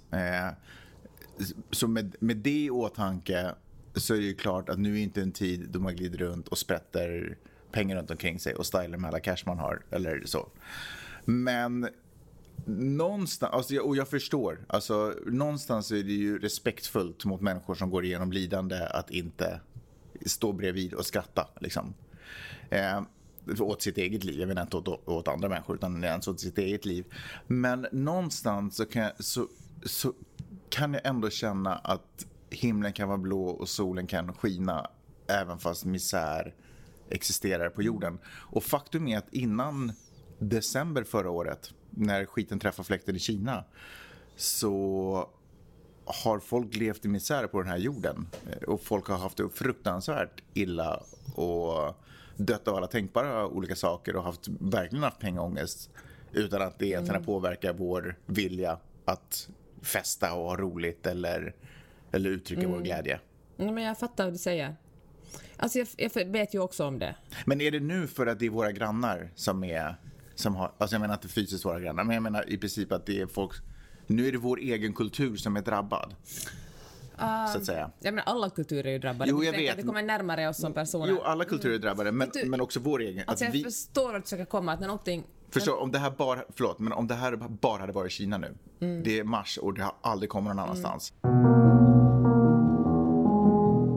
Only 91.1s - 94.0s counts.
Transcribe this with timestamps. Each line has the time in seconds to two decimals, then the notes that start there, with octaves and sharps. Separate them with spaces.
91.24 B2
91.44 A#3
91.64 B1
91.84 B2
92.04 B2
92.25 A#3
92.45 D#3
92.65 E2
92.85 E2
93.05 E2
93.25 G#3
93.45 G#3
93.65 E1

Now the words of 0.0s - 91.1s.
Eh, så med, med det i åtanke så är det ju klart att nu är inte en tid då man glider runt och sprätter pengar runt omkring sig och stylar med alla cash man har. Eller så. Men någonstans, alltså, och jag förstår, alltså, någonstans är det ju respektfullt mot människor som går igenom lidande att inte stå bredvid och skratta. Liksom. Eh, åt sitt eget liv, jag menar inte åt, åt andra människor utan ens alltså åt sitt eget liv. Men någonstans så kan, jag, så, så kan jag ändå känna att himlen kan vara blå och solen kan skina även fast misär existerar på jorden. Och faktum är att innan december förra året, när skiten träffade fläkten i Kina, så har folk levt i misär på den här jorden. Och folk har haft det fruktansvärt illa och dött av alla tänkbara olika saker och haft, verkligen haft pengaångest utan att det egentligen mm. påverkar vår vilja att festa och ha roligt eller, eller uttrycka mm. vår glädje. Nej, men jag fattar vad du säger. Alltså jag, jag, vet ju också om det. Men är det nu för att det är våra grannar som är... Som har, alltså jag menar inte fysiskt våra grannar, men jag menar i princip att det är folk... Nu är det vår egen kultur som är drabbad. Uh, så att säga. Ja, men alla kulturer är ju drabbade. Jo, jag vet. Vi kommer närmare oss som personer. Jo, alla kulturer är drabbade, men, du, men också vår egen. Alltså, jag vi... förstår att du försöker komma, att när någonting... Förstå, om det här bara, förlåt, men om det här bara hade varit Kina nu. Mm. Det är mars och det har aldrig kommit någon annanstans.